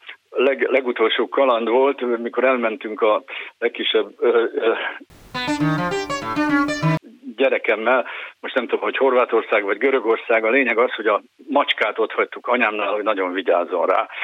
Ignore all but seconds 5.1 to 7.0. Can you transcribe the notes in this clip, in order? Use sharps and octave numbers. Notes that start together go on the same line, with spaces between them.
B3
D4
D#3
F3
G4
C#5
A2
D4
C#4
D5
D#3